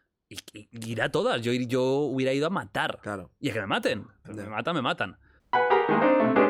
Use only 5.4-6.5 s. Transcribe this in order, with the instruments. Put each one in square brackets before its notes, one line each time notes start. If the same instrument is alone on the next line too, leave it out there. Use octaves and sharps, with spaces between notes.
[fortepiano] B4 F#5 G#5 B5
G4 G#4 A#4 F#5 A#5 B5
D#3 G#3 A#3
C4 D4 D#4 C5
C3 A3
G#3 B3 C#4 D4 G4 G#4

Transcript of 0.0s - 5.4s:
y, y- y ir a todas. Yo, ir- yo hubiera ido a matar. Claro. Y a que me maten. Me matan, me matan.